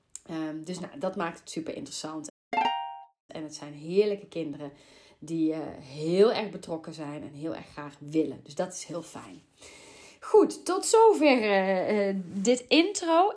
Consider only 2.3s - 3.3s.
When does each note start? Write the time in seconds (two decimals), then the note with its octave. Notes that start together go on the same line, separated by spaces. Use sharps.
2.53 F5
2.57 A5
2.61 G5
2.65 A#5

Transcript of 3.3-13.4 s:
En het zijn heerlijke kinderen die uh, heel erg betrokken zijn en heel erg graag willen. Dus dat is heel fijn. Goed, tot zover uh, uh, dit intro.